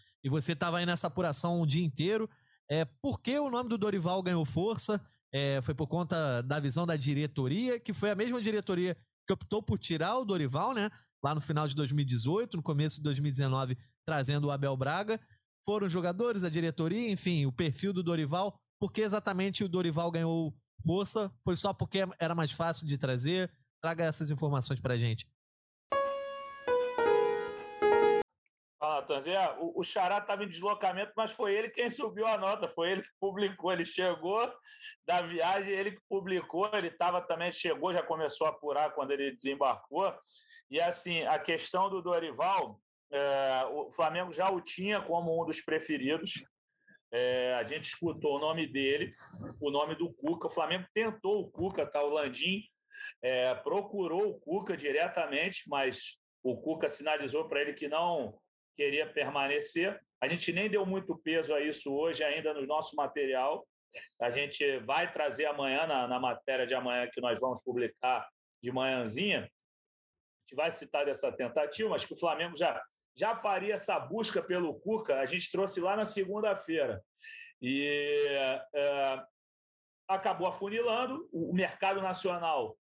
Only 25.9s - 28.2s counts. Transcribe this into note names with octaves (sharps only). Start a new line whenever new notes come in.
C#5
B4
A#4
G#4
G#4
A#4
G#4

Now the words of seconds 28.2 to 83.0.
Natanzé, o, o Xará estava em deslocamento, mas foi ele quem subiu a nota, foi ele que publicou. Ele chegou da viagem, ele que publicou, ele estava também, chegou, já começou a apurar quando ele desembarcou. E assim, a questão do Dorival, é, o Flamengo já o tinha como um dos preferidos. É, a gente escutou o nome dele, o nome do Cuca. O Flamengo tentou o Cuca, tá? O Landim é, procurou o Cuca diretamente, mas o Cuca sinalizou para ele que não queria permanecer. A gente nem deu muito peso a isso hoje ainda no nosso material. A gente vai trazer amanhã, na, na matéria de amanhã que nós vamos publicar de manhãzinha, a gente vai citar dessa tentativa, mas que o Flamengo já, já faria essa busca pelo Cuca, a gente trouxe lá na segunda-feira. E é, acabou afunilando, o mercado nacional